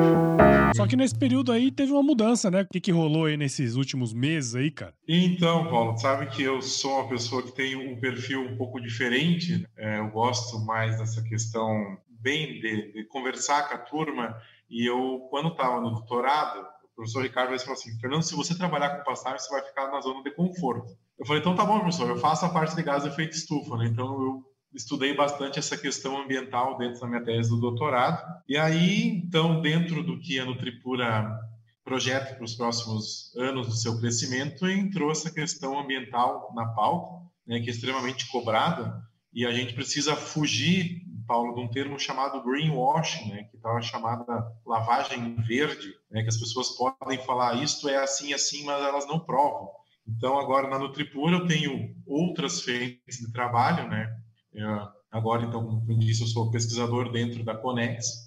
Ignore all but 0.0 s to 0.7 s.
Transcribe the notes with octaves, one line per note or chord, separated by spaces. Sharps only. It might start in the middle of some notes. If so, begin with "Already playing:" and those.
Already playing: E3 F#4
E3
C#2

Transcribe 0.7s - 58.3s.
Só que nesse período aí teve uma mudança, né? O que, que rolou aí nesses últimos meses aí, cara? Então, Paulo, sabe que eu sou uma pessoa que tem um perfil um pouco diferente. Né? É, eu gosto mais dessa questão bem de, de, conversar com a turma. E eu, quando estava no doutorado, o professor Ricardo falou assim: Fernando, se você trabalhar com pastagem, você vai ficar na zona de conforto. Eu falei: então tá bom, professor, eu faço a parte de gás de efeito estufa, né? Então eu estudei bastante essa questão ambiental dentro da minha tese do doutorado. E aí, então, dentro do que a Nutripura projeta para os próximos anos do seu crescimento, entrou essa questão ambiental na pauta, né, que é extremamente cobrada, e a gente precisa fugir Paulo, de um termo chamado greenwashing, né, que está chamada lavagem verde, né, que as pessoas podem falar isto é assim, assim, mas elas não provam. Então, agora na Nutripura eu tenho outras frentes de trabalho, né, eu, agora, então, como disse, eu sou pesquisador dentro da Conex,